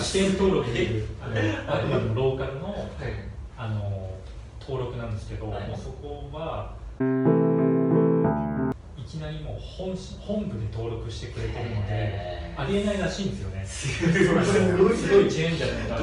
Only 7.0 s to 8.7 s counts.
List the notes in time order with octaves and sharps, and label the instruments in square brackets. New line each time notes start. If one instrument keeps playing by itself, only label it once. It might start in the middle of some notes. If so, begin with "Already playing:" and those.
Already playing: [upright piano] C3
E3 A3
C3
E3 A3
D2
C3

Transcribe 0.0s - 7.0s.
支店登録できる、あの、あくまでもローカルの、はい、あの、登録なんですけど、はい、もうそこは